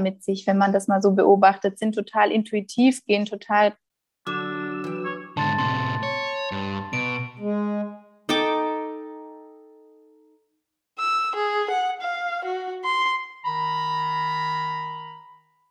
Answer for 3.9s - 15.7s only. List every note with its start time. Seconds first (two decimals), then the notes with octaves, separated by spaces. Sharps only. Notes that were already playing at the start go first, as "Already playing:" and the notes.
4.27 D3 F#3 D4 D6 E6
4.84 E3 G5
5.05 C#5
5.37 G#2 D3 A5 C6 A6
5.58 A2 C3 C6
6.03 C#5
6.52 G2
6.93 B2 D7
7.39 G#3
8.29 D#4 A4 G5 D6
10.99 E6
11.36 G#4
11.70 F#5
12.01 F5
12.44 F#4
12.85 C6
13.44 D#3 A#5 B5